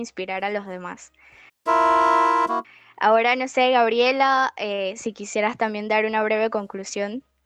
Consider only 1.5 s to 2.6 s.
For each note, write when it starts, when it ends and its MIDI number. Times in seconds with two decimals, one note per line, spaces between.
1.67 2.45 64
1.67 2.45 65
1.67 2.45 70
1.67 2.45 76
2.48 2.59 58
2.48 2.59 64
2.48 2.59 66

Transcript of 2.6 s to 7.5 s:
Ahora, no sé, Gabriela, eh, si quisieras también dar una breve conclusión